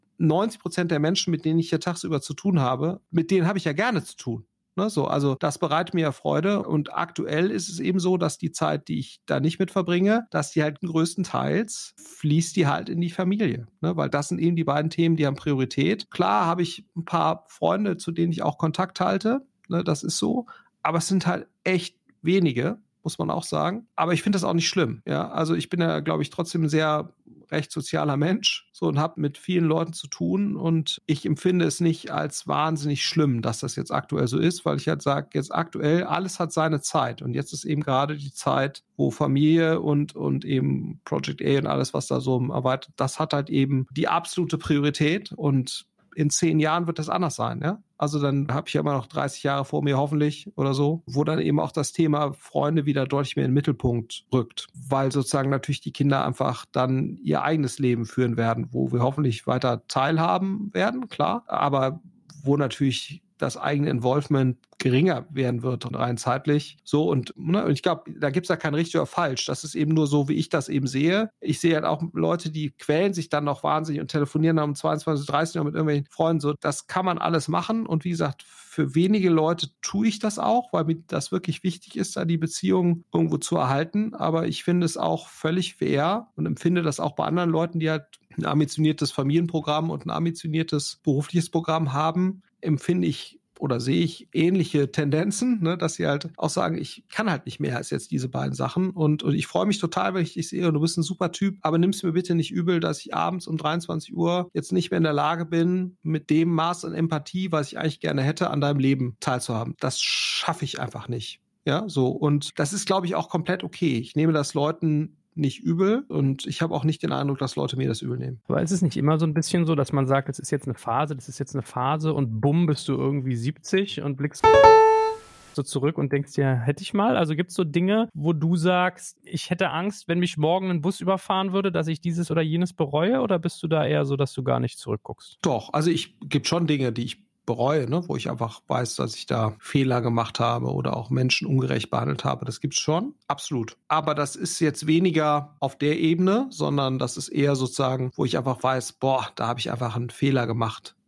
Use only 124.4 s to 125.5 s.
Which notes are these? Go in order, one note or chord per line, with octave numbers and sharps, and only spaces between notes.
A4
C#5
A4